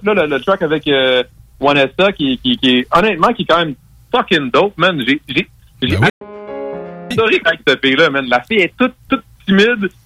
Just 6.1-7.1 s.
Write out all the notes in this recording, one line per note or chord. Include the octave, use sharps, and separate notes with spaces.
G#3
C#4 G#4 C#5
F3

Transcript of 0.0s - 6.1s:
Puis là, le, le track avec euh, Wanessa, qui, qui, qui est, honnêtement, qui est quand même fucking dope, man. J'ai j'ai- j'ai Ben oui.